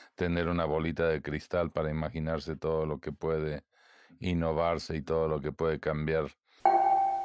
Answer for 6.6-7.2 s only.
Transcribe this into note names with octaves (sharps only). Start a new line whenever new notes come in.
G5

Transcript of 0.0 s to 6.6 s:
tener una bolita de cristal para imaginarse todo lo que puede innovarse y todo lo que puede cambiar